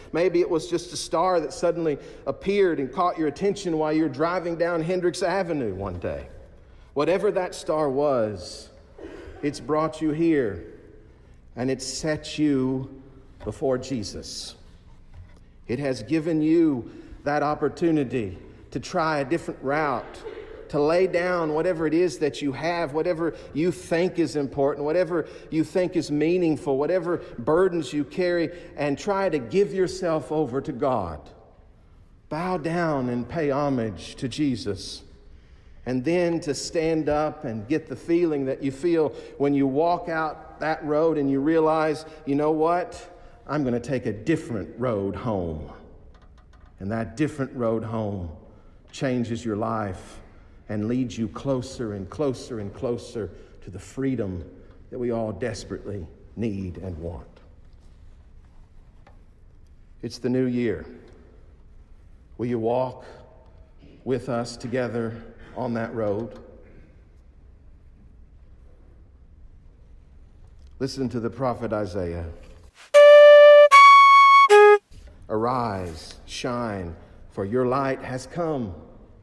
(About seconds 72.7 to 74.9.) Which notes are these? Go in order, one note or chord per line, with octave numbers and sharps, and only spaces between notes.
D5
C#6
G#4